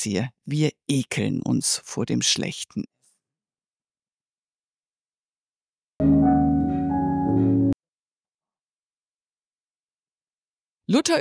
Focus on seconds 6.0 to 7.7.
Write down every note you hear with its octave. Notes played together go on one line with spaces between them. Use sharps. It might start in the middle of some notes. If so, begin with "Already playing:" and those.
Already playing: D#2 C#3 G#3 C#4 D#5
D#2 C#3 G#3 C#4 F#5
F#2 D#3 F#3 C#4
F#2 D#3 F#3 C#4 G#5
G#5
A2 F#3 C#4